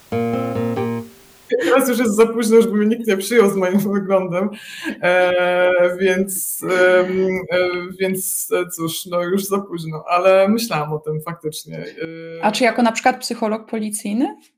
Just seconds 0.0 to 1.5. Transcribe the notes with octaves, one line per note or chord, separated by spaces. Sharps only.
A#2
C4
A#2
A#2 G4